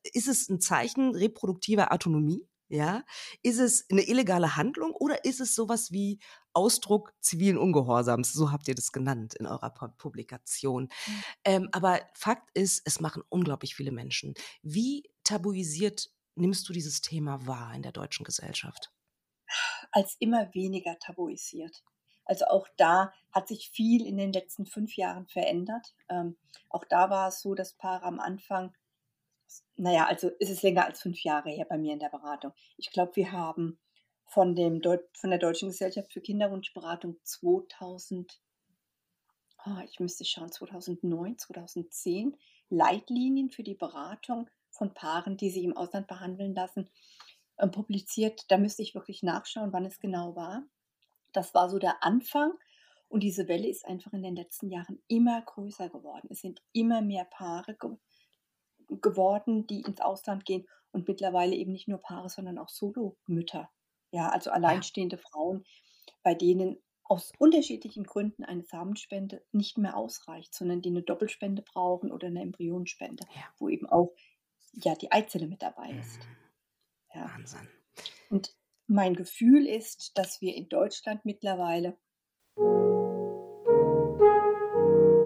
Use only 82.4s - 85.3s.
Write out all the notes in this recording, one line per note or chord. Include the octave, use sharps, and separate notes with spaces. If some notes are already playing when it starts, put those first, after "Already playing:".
A#2 F#3 A#3 G#4
D#2 C#3 G#3 A#4
G#4
F#2 D#3 F#3 A#3 A#4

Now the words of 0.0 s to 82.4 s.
Ist es ein Zeichen reproduktiver Autonomie? Ja, ist es eine illegale Handlung oder ist es sowas wie Ausdruck zivilen Ungehorsams? So habt ihr das genannt in eurer Publikation. Mhm. Ähm, aber Fakt ist, es machen unglaublich viele Menschen. Wie tabuisiert nimmst du dieses Thema wahr in der deutschen Gesellschaft? Als immer weniger tabuisiert. Also auch da hat sich viel in den letzten fünf Jahren verändert. Ähm, auch da war es so, dass Paare am Anfang naja, also ist es länger als fünf Jahre her bei mir in der Beratung. Ich glaube, wir haben von, dem von der Deutschen Gesellschaft für Kinderwunschberatung 2000, oh, ah, ich müsste schauen, 2009, 2010 Leitlinien für die Beratung von Paaren, die sich im Ausland behandeln lassen, äh, publiziert. Da müsste ich wirklich nachschauen, wann es genau war. Das war so der Anfang. Und diese Welle ist einfach in den letzten Jahren immer größer geworden. Es sind immer mehr Paare geworden die ins Ausland gehen und mittlerweile eben nicht nur Paare, sondern auch Solomütter. Ja, also alleinstehende Frauen, bei denen aus unterschiedlichen Gründen eine Samenspende nicht mehr ausreicht, sondern die eine Doppelspende brauchen oder eine Embryonspende, ja. wo eben auch ja die Eizelle mit dabei ist. Mhm. Ja. Wahnsinn. Und mein Gefühl ist, dass wir in Deutschland mittlerweile